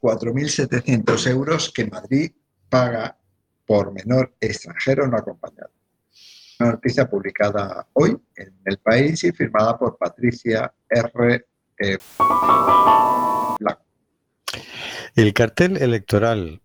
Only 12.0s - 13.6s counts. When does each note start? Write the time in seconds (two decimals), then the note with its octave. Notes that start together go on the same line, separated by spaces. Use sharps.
12.20 C#6
12.30 B5 D6
12.43 D6
12.49 C#6 E6
12.67 B5 D6
12.86 A5 C#6